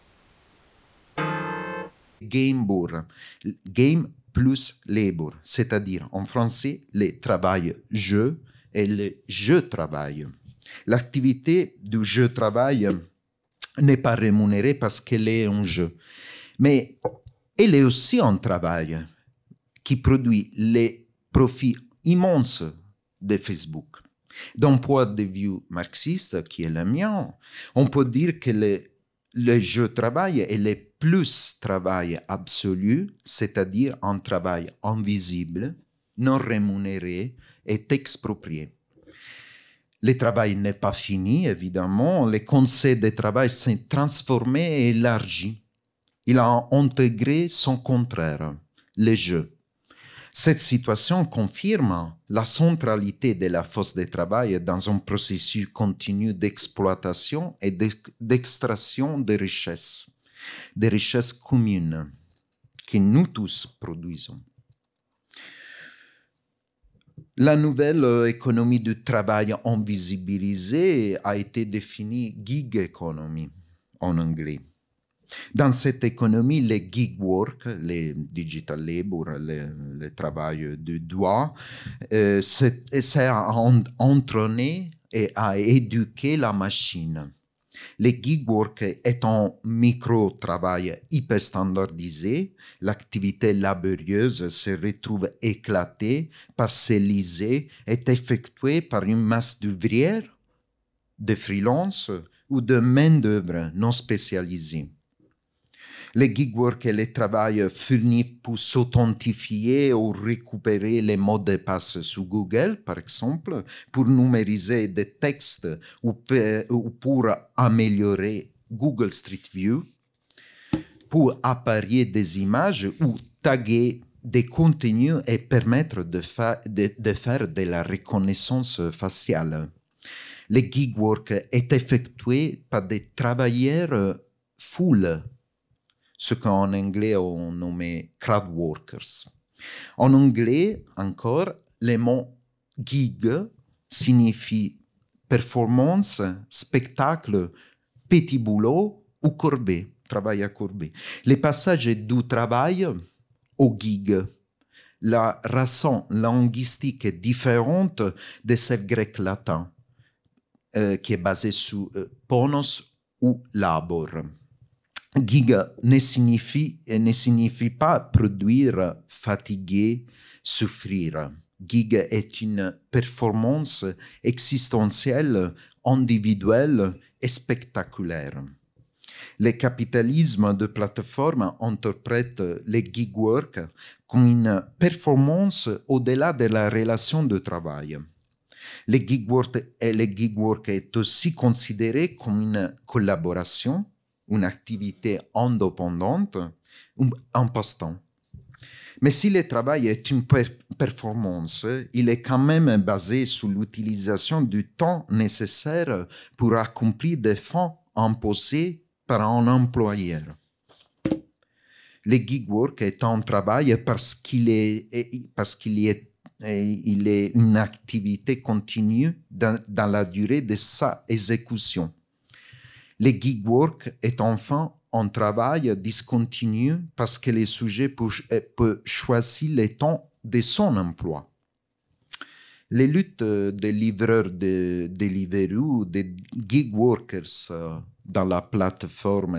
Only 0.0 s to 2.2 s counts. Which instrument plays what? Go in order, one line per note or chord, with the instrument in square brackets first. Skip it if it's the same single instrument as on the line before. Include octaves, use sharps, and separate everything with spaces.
[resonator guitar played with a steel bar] F#2 D#3 F3 [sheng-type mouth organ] A4 C5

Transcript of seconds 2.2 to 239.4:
game board. Game plus labor, c'est-à-dire en français le travail-jeu et le jeu-travail. L'activité du jeu-travail n'est pas rémunérée parce qu'elle est un jeu, mais elle est aussi un travail qui produit les profits immenses de Facebook. D'un point de vue marxiste, qui est le mien, on peut dire que le, le jeu-travail est le plus travail absolu, c'est-à-dire un travail invisible, non rémunéré, est exproprié. Le travail n'est pas fini, évidemment. Le concept de travail s'est transformé et élargi. Il a intégré son contraire, le jeu. Cette situation confirme la centralité de la force de travail dans un processus continu d'exploitation et d'extraction de richesses des richesses communes que nous tous produisons. La nouvelle euh, économie du travail invisibilisé a été définie gig economy en anglais. Dans cette économie, les gig work, les digital labor, le, travail de doigt, euh, c'est entraîné et a éduqué la machine. Le gig work est un micro-travail hyper standardisé. L'activité laborieuse se retrouve éclatée, parcellisée, est effectuée par une masse d'ouvrières, de freelance ou de main-d'œuvre non spécialisée. Le gig work est le travail fourni pour s'authentifier ou récupérer les mots de passe sur Google, par exemple, pour numériser des textes ou, pour améliorer Google Street View, pour apparier des images ou taguer des contenus et permettre de faire de la reconnaissance faciale. Le gig work est effectué par des travailleurs full ce qu'en anglais on nommait crowd workers. En anglais, encore, le mot gig signifie performance, spectacle, petit boulot ou courbé, travail à courbé. Le passage du travail au gig. La raison linguistique est différente de celle grecque latin, euh, qui est basée sur euh, ponos ou labor. Giga ne signifie, ne signifie pas produire, fatiguer, souffrir. Giga est une performance existentielle, individuelle et spectaculaire. Le capitalisme de plateforme interprète le gig work comme une performance au-delà de la relation de travail. Le gig le gig work est aussi considéré comme une collaboration une activité indépendante, un passe-temps. Mais si le travail est une performance, il est quand même basé sur l'utilisation du temps nécessaire pour accomplir des fins imposées par un employeur. Le gig work est un travail parce qu'il est, parce qu'il est, il est une activité continue dans, dans la durée de sa exécution. Le gig work est enfin un travail discontinu parce que le sujet euh, peut, choisir le temps de son emploi. Les luttes des livreurs de Deliveroo, des gig workers euh, dans la plateforme,